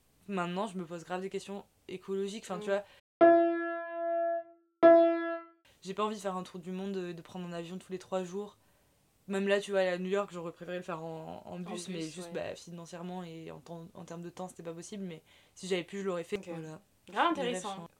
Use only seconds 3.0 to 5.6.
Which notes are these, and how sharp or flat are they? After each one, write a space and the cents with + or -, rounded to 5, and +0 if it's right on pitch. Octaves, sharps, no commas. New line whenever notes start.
E4 +40
E4 +25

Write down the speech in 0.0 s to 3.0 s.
maintenant, je me pose grave des questions écologiques. Enfin, Mm. tu vois,